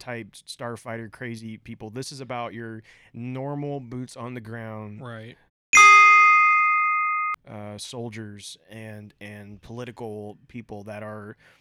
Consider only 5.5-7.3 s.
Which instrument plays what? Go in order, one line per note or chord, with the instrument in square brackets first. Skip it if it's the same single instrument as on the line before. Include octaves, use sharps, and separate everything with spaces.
[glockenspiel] D#6 C7 D#7